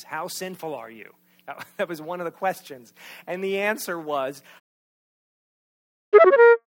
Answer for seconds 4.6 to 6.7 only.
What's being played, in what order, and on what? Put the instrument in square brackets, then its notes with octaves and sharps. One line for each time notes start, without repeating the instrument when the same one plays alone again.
[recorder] G#4
E5
F#4
C#5
A#4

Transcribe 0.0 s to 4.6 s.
How sinful are you? That was one of the questions. And the answer was,